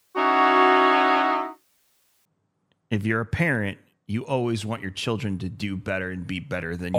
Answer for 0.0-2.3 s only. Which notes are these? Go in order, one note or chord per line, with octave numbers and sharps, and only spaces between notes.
C#4 D#4 E4 F#4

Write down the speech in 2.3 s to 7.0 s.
if you're a parent, you always want your children to do better and be better than you.